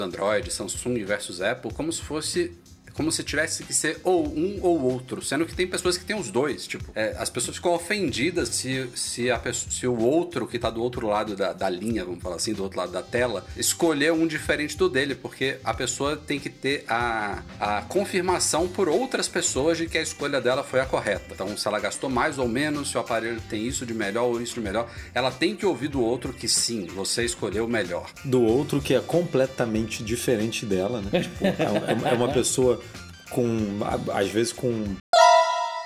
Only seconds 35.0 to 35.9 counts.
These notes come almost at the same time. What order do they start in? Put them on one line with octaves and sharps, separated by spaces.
F5 E5 A#5 B5